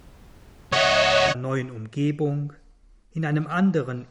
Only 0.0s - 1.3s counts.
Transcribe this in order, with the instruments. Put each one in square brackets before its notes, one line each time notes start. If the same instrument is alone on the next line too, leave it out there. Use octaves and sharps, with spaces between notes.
[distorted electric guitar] C#2 E5 [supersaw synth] C#5 D#5 F#5